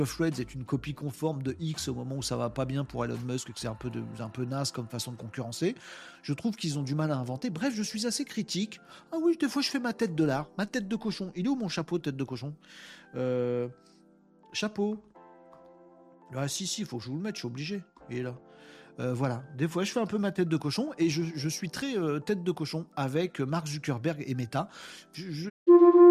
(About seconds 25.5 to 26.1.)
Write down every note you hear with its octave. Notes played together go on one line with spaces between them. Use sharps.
F4
F4
F4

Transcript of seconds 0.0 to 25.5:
Threads est une copie conforme de X au moment où ça va pas bien pour Elon Musk, que c'est un peu, un peu naze comme façon de concurrencer. Je trouve qu'ils ont du mal à inventer. Bref, je suis assez critique. Ah oui, des fois je fais ma tête de l'art, ma tête de cochon. Il est où mon chapeau de tête de cochon? Euh, Chapeau. Ah si, si, il faut que je vous le mette, je suis obligé. Il est là. Euh, voilà, des fois je fais un peu ma tête de cochon et je, suis très euh, tête de cochon avec Mark Zuckerberg et Meta. Je,